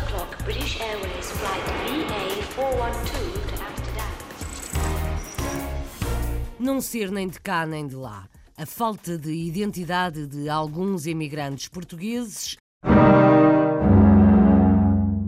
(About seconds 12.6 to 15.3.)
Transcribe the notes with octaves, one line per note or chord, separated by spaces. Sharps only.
C3 D#3 G3
C#2 F#2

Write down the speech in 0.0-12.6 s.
o'clock British Airways flight VA412 to Amsterdam. Não ser nem de cá nem de lá. A falta de identidade de alguns emigrantes portugueses